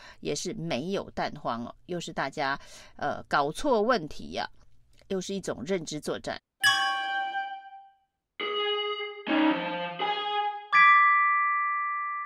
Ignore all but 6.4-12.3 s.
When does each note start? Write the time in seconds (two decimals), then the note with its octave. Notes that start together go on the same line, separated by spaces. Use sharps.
6.64 G5 C#6 G#6 F#7
8.41 G#4
9.28 C#4 D#4
9.51 F3
10.00 G#4 G#5
10.73 D6 G#6 A6 B6 D7